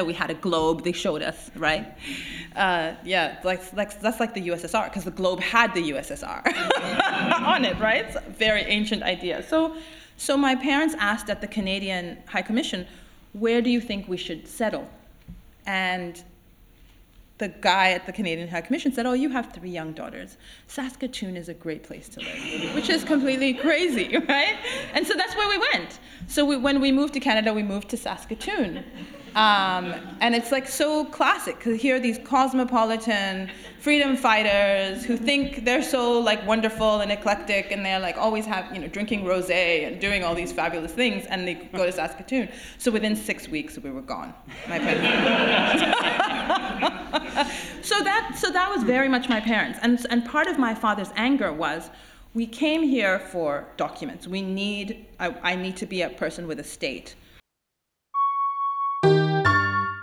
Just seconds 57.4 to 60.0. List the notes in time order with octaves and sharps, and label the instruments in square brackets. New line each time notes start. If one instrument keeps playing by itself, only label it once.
[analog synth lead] C#6
[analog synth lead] D#3 [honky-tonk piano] G4
[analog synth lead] G2 [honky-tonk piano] C#6 F6 A6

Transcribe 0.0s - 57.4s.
We had a globe. They showed us, right? Uh, yeah, like, like that's like the USSR because the globe had the USSR. on it, right? It's a very ancient idea. So, so my parents asked at the Canadian High Commission, where do you think we should settle? And the guy at the Canadian High Commission said, Oh, you have three young daughters. Saskatoon is a great place to live, which is completely crazy, right? And so that's where we went. So we, when we moved to Canada, we moved to Saskatoon. Um, and it's like so classic because here are these cosmopolitan freedom fighters who think they're so like wonderful and eclectic and they're like always have you know drinking rosé and doing all these fabulous things and they go to Saskatoon. So within six weeks we were gone. My parents. so that so that was very much my parents and and part of my father's anger was we came here for documents. We need I, I need to be a person with a state.